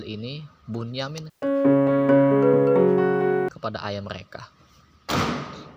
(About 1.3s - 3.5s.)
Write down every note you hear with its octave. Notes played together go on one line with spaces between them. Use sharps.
C#4 C#5
C#3
C#4
C#3 C#5
G#3
B4
C#3
B4
F#3 G#4
F#4
F#4